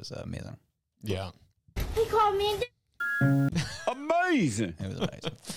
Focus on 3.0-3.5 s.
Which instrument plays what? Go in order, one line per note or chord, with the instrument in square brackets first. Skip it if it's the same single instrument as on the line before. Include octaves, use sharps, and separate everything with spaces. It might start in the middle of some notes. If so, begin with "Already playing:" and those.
Already playing: [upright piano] F6 G#6
C#3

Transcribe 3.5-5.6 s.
Amazing. It was amazing.